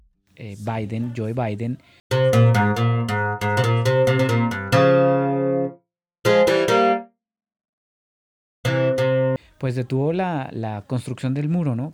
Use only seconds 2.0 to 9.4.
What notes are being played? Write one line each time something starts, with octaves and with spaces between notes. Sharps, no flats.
C3
A#2
G#2
A#2
G#2
G#2
C3
A#2
C3
C3
C3
A#2
G2
C#3 F3
F3 G#3
E3 G3
G3 A#3
C3 E3
C3